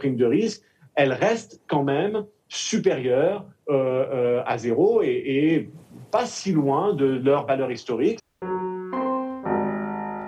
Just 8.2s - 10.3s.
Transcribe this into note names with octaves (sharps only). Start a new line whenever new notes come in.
F#3
C4 C6
G#1 G3